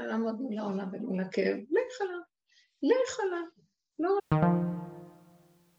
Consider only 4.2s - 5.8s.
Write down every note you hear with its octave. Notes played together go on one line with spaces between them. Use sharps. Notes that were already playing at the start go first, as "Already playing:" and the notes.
D#3
F3